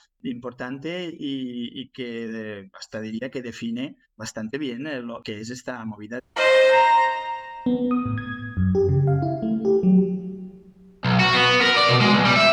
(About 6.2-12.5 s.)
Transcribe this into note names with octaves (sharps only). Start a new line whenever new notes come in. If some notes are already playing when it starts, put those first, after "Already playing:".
C5 D#5
A#5
B3
D#6
A2
G#6
F#2
G4
C#3
F5
E4
A3
G4
F#3
B1
F#4
B3
A#4
D5
B2
G#3
B1
G3
E5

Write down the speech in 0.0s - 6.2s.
importante y, que hasta diría que define bastante bien eh, lo que es esta movida